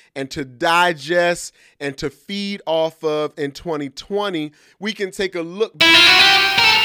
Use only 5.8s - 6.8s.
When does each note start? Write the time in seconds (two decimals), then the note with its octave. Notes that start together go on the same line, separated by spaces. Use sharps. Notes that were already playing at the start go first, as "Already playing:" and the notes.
5.82 E4
5.94 F4
6.07 F#4
6.19 G4
6.58 A#4
6.64 A4